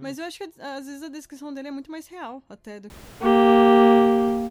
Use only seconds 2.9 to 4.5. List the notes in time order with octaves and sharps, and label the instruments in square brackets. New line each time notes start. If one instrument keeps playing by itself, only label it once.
[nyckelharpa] A#3 G4